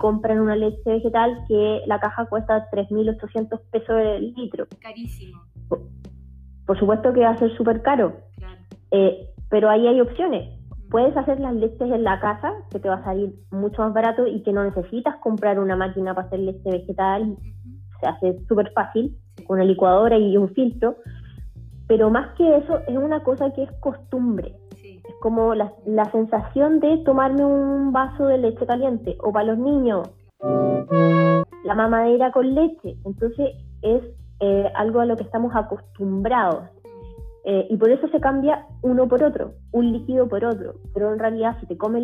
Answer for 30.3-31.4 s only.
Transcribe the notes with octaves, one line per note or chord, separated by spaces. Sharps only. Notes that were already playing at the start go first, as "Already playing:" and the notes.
G1 C3 G#3 F#4 D5
E3 C#5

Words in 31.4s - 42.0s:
la mamadera con leche. Entonces es eh, algo a lo que estamos acostumbrados. Eh, y por eso se cambia uno por otro, un líquido por otro. Pero en realidad si te comes